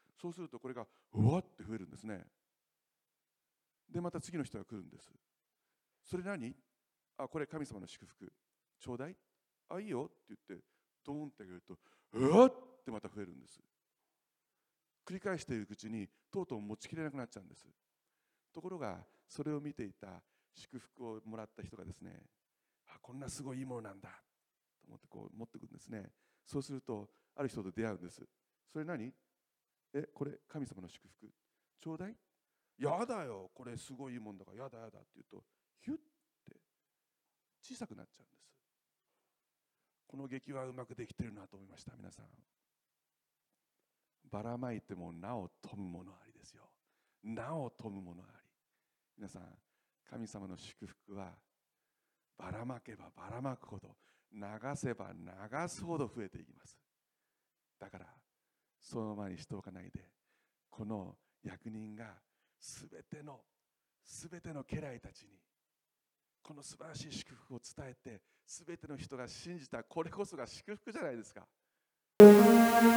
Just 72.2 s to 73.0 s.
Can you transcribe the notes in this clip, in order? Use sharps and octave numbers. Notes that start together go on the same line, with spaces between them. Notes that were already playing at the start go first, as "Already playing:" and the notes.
Already playing: G#3
A#3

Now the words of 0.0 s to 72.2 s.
そうするとこれがうわって増えるんですね。でまた次の人が来るんです。それ何？あこれ神様の祝福。ちょうだい。あいいよって言ってドーンってあげるとうわってまた増えるんです。繰り返しているうちにとうとう持ちきれなくなっちゃうんです。ところがそれを見ていた祝福をもらった人がですねあこんなすごいいいものなんだ。と思ってこう持ってくんですね。そうするとある人と出会うんです。それ何えこれ神様の祝福？ちょうだい？やだよ！これすごいいいもんだからやだやだって言うとヒュッて小さくなっちゃうんです。この劇はうまくできてるなと思いました皆さん。ばらまいてもなお富むものありですよ。なお富むものあり。皆さん神様の祝福はばらまけばばらまくほど流せば流すほど増えていきます。だからそのままにしておかないでこの役人がすべてのすべての家来たちにこの素晴らしい祝福を伝えてすべての人が信じたこれこそが祝福じゃないですか。